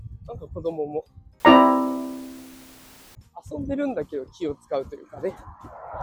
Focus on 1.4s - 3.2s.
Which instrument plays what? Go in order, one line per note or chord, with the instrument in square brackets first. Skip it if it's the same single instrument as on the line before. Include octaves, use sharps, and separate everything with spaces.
[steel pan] C4 E4 D5 A#5